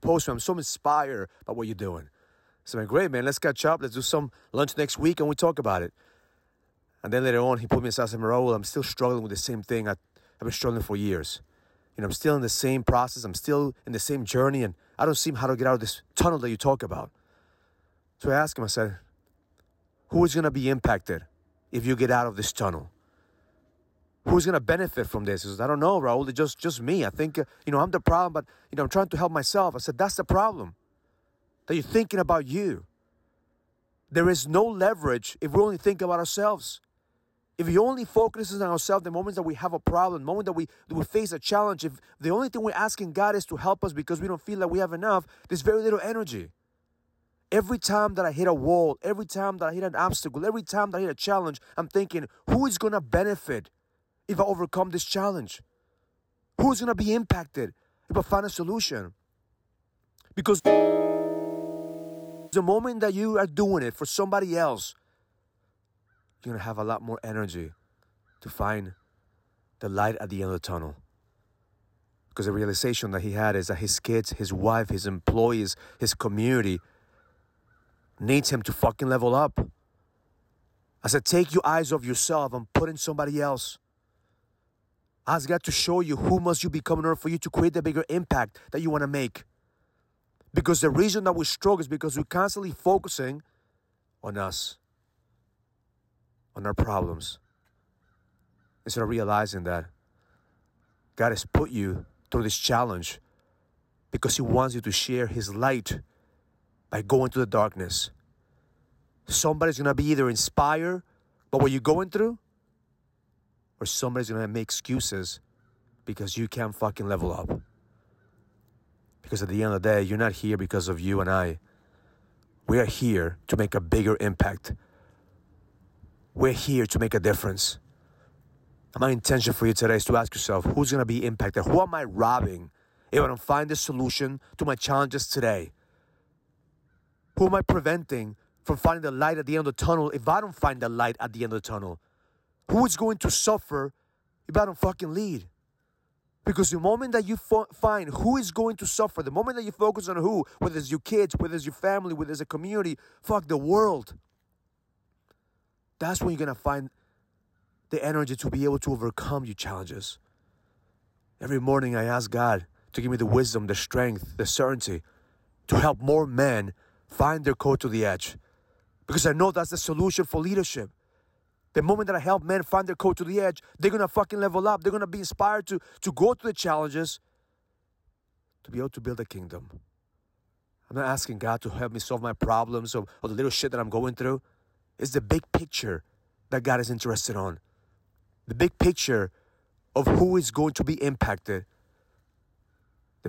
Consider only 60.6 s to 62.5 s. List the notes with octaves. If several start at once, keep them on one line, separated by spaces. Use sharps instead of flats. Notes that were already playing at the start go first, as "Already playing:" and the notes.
E3 D#4 E4 G#4 D5 D#5